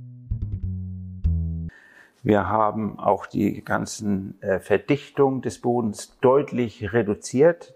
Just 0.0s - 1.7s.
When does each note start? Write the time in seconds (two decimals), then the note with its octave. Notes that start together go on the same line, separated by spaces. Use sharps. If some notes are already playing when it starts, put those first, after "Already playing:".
Already playing: B2
0.31 A2
0.42 G#2
0.52 F#2
0.63 F#2
1.24 E2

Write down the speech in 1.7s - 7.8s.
Wir haben auch die ganzen äh, Verdichtung des Bodens deutlich reduziert.